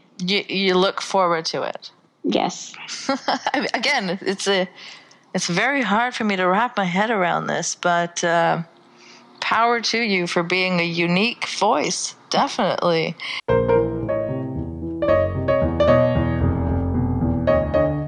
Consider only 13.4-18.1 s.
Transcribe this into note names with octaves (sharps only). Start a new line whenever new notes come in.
A#1 A#4 C5
A#4 C5
E3
A2
C#5 D#5
C3
E2
E3
D5
F#1 C#5 D#5
C3
C#5 D#5
E2
D5
B2 C#5 D#5
E2
F1
F1
B2
E2
D2 C#5 D#5
D3 C#5 D#5